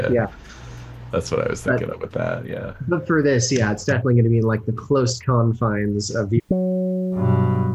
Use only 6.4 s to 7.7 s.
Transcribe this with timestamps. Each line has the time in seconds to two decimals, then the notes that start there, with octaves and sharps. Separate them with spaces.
6.50 F#3
7.13 G2 B2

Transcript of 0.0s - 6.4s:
Yeah. Yeah. That's what I was thinking of with that. Yeah. But for this, yeah, it's definitely going to be like the close confines of the